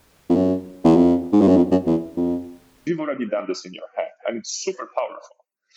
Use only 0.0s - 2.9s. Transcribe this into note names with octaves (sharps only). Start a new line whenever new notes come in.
F2
F#2
E2
F2
G#2
G2
F#2
F2
F#2
E2
F2